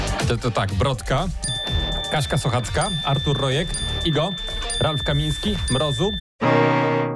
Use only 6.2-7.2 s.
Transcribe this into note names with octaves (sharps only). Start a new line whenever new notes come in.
B2 D#3 A#3 C#4